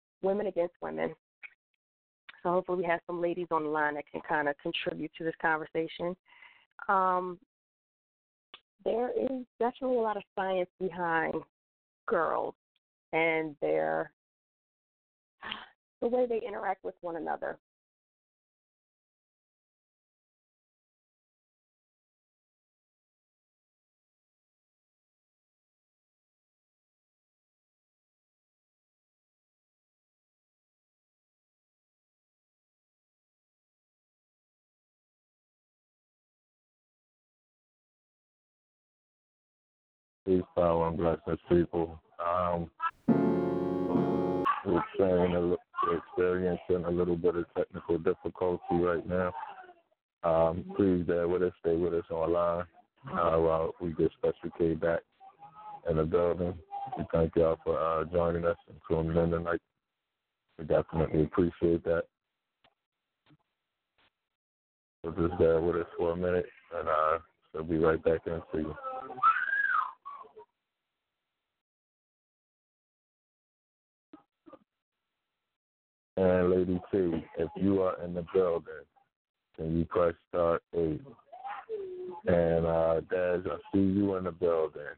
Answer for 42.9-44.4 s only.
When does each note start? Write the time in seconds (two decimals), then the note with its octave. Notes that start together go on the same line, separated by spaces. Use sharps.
43.08 F#2 C#3 F3 A3
43.88 F2
43.95 F#2 C#3 F3 A3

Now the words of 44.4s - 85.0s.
we're a, we're experiencing a little bit of technical difficulty right now. Um, please bear with us, stay with us online uh, while we get Special K back in the building. We thank y'all for uh, joining us and tuning in tonight. We definitely appreciate that. So just bear with us for a minute, and uh, she'll be right back in for you. And Lady T, if you are in the building, can you press star eight? And uh Daz, I see you in the building.